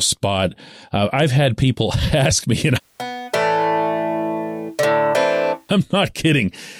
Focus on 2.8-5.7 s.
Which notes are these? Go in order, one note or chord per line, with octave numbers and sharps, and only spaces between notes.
B3
A2 E3 A3 D5
A2 D3
E3 A3 C4 D4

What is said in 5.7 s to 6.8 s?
I'm not kidding.